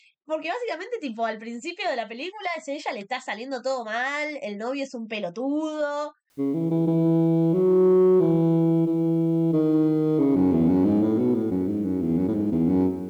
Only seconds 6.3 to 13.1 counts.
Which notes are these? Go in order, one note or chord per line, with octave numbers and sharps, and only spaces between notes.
C#3
E3
E3
E3
F#3
E3
E3
D#3
C#3
F#2
E2
F#2
G#2
A2
B2
A2
F#2
G#2
F#2
E2
F#2
A2
G#2
E2
F#2